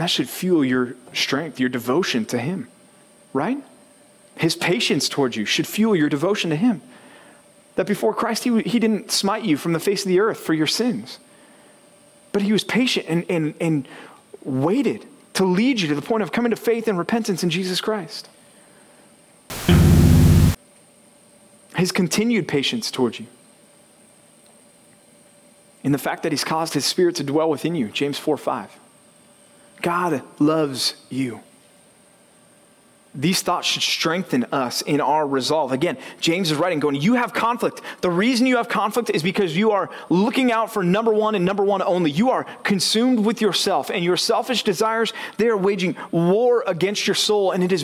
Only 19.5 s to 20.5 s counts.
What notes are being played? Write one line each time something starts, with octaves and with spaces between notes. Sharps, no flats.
G1 E2 F3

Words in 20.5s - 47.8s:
His continued patience towards you. In the fact that He's caused His Spirit to dwell within you, James 4 5. God loves you. These thoughts should strengthen us in our resolve. Again, James is writing, going, You have conflict. The reason you have conflict is because you are looking out for number one and number one only. You are consumed with yourself, and your selfish desires, they are waging war against your soul, and it is